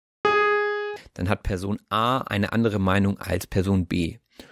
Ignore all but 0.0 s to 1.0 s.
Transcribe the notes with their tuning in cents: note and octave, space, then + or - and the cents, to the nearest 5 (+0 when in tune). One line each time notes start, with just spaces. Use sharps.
G#4 -5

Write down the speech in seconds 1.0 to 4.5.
dann hat Person A eine andere Meinung als Person B.